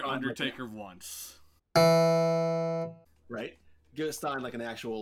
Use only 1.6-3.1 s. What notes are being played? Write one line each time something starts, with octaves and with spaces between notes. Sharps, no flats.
E3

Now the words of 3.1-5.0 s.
right? Go sign like an actual